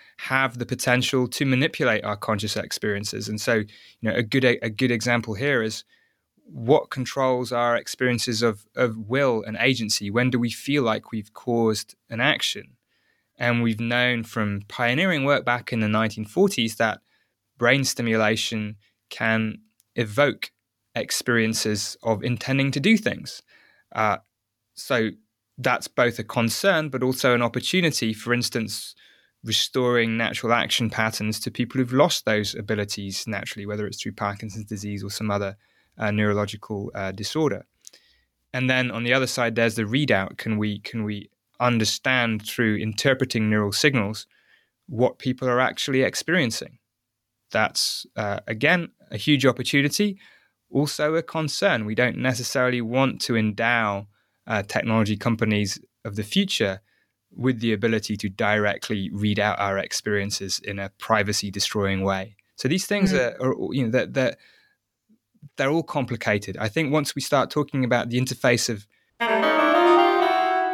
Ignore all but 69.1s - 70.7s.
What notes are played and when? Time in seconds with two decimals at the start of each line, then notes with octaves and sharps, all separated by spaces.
69.20 A#3
69.26 G3 A3
69.42 C#4 D#4
69.58 D4 E4
69.73 D#4 F4
69.85 F#4
69.96 F4 G4
70.19 E4 F#4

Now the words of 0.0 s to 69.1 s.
have the potential to manipulate our conscious experiences, and so you know a good a good example here is what controls our experiences of of will and agency. When do we feel like we've caused an action? And we've known from pioneering work back in the 1940s that brain stimulation can evoke experiences of intending to do things. Uh, so that's both a concern, but also an opportunity. For instance, restoring natural action patterns to people who've lost those abilities naturally, whether it's through Parkinson's disease or some other uh, neurological uh, disorder. And then on the other side, there's the readout. Can we can we understand through interpreting neural signals what people are actually experiencing? That's uh, again a huge opportunity, also a concern. We don't necessarily want to endow uh, technology companies of the future with the ability to directly read out our experiences in a privacy destroying way. So these things mm-hmm. are, are, you know, that they're, they're all complicated. I think once we start talking about the interface of